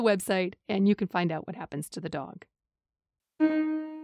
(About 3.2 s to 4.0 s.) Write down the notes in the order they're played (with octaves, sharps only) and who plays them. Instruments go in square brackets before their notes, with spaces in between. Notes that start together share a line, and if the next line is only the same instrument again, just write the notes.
[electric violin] D#4